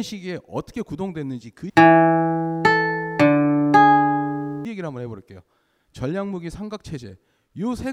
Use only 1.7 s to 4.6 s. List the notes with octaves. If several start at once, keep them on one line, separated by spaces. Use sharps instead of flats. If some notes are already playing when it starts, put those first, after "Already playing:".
E3
A4
D3
G#4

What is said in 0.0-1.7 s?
시기에 어떻게 구동됐는지 그